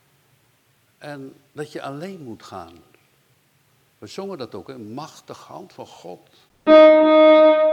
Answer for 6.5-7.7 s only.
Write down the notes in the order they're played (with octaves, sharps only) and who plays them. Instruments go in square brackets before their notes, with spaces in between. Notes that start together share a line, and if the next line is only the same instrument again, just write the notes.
[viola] D#4
D#4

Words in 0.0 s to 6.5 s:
En dat je alleen moet gaan. We zongen dat ook, een machtige hand van God